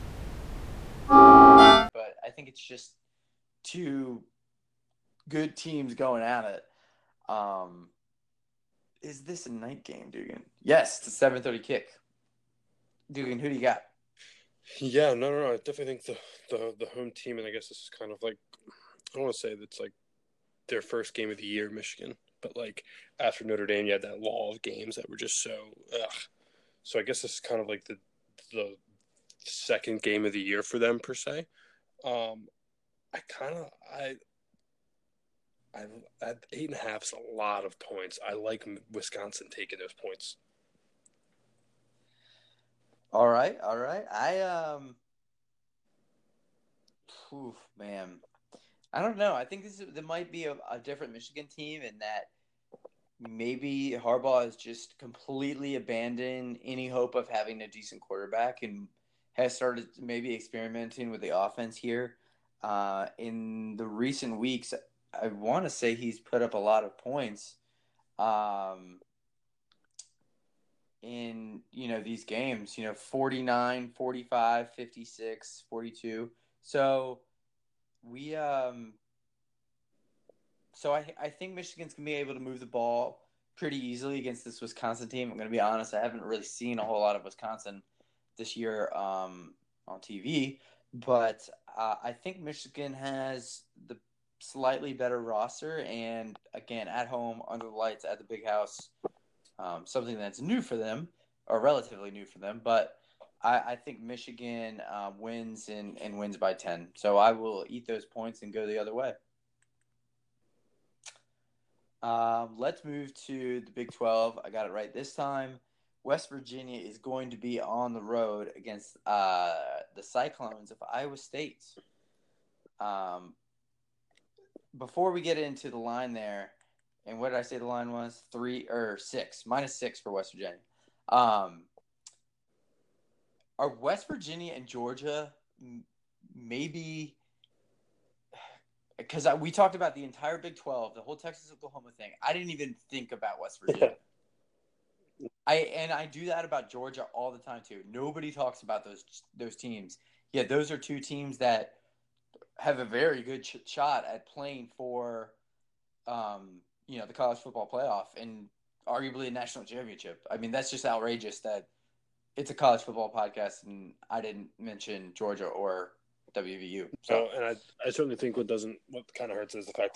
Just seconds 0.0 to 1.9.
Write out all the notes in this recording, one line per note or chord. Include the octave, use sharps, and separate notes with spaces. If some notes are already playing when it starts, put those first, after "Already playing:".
F#2 A2 C4 C#4 G4 D6
A3 F5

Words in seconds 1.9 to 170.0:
But I think it's just two good teams going at it. Um, is this a night game, Dugan? Yes, it's a seven thirty kick. Dugan, who do you got? Yeah, no, no, no. I definitely think the, the the home team, and I guess this is kind of like I don't want to say that's like their first game of the year, Michigan, but like after Notre Dame, you had that law of games that were just so. Ugh. So I guess this is kind of like the the second game of the year for them per se. Um, I kind of I. I at eight and a half is a lot of points. I like Wisconsin taking those points. All right, all right. I um, oof, man, I don't know. I think this is, there might be a, a different Michigan team in that maybe Harbaugh has just completely abandoned any hope of having a decent quarterback and has started maybe experimenting with the offense here. Uh, in the recent weeks, I want to say he's put up a lot of points. Um, in you know these games you know 49 45 56 42 so we um so i i think michigan's gonna be able to move the ball pretty easily against this wisconsin team i'm gonna be honest i haven't really seen a whole lot of wisconsin this year um on tv but uh, i think michigan has the slightly better roster and again at home under the lights at the big house um, something that's new for them or relatively new for them. But I, I think Michigan uh, wins and, and wins by 10. So I will eat those points and go the other way. Um, let's move to the Big 12. I got it right this time. West Virginia is going to be on the road against uh, the Cyclones of Iowa State. Um, before we get into the line there, and what did I say the line was? Three or six, minus six for West Virginia. Um, are West Virginia and Georgia maybe because we talked about the entire Big Twelve, the whole Texas Oklahoma thing. I didn't even think about West Virginia. I and I do that about Georgia all the time too. Nobody talks about those those teams. Yeah, those are two teams that have a very good ch- shot at playing for um, you know the college football playoff and arguably a national championship. I mean, that's just outrageous that it's a college football podcast and I didn't mention Georgia or WVU. So, and I, I certainly think what doesn't what kind of hurts is the fact